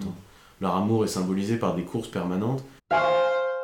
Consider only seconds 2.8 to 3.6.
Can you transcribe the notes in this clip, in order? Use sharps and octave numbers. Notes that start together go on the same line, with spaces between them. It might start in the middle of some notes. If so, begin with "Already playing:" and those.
C5 F5 G#5 C#6